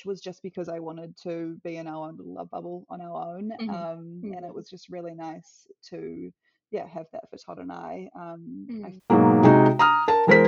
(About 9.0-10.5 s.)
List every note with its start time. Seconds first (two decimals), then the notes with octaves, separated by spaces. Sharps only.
9.10 G#2 B2 F#3 G#3 A#3
9.43 C3 G#3 D#4 F#4
9.79 A#5 D#6 F6
10.08 A#4 A5
10.27 E2 G#3 A#4 C5 B6